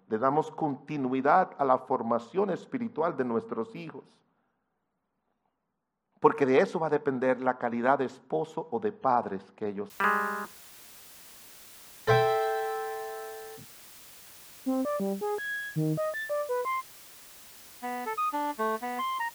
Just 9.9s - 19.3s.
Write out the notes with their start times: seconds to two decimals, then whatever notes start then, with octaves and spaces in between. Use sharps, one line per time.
10.00 G3 G#3
12.07 A4 C5 E5 G5
14.66 C4
14.85 D5
15.00 G3
15.21 G#4
15.38 G#6
15.76 D#3
15.97 D#5
16.14 A6
16.29 D5
16.49 B4
16.65 C6
17.83 B3
18.06 A4
18.18 D#6
18.33 D4
18.59 A3
18.82 B3
18.99 C6
19.20 A#5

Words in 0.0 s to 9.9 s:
Le damos continuidad a la formación espiritual de nuestros hijos. Porque de eso va a depender la calidad de esposo o de padres que ellos